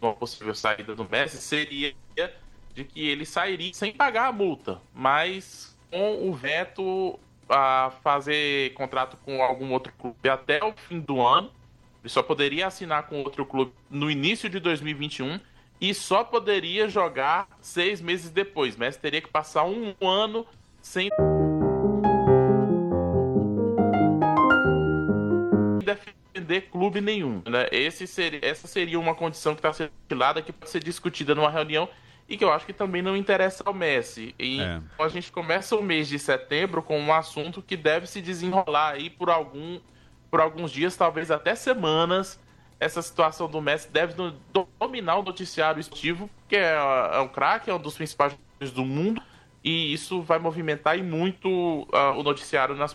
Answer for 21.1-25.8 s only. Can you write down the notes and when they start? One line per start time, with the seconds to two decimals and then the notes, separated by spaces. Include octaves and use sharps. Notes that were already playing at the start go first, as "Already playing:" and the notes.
Already playing: D#5
21.18 D#2
21.39 D#3
21.61 C2
21.83 G#3
22.04 C2 G#5
22.27 C3
22.48 G#3
22.69 F3
22.91 F2
23.13 C3
23.35 G#2
23.57 A#3
23.78 G#2 F5
23.93 F5
24.00 D#3
24.21 D#4 G#5
24.37 C6
24.43 C4
24.50 F6
24.64 D#2
24.87 D#3
25.08 G#2
25.30 F4
25.52 G#2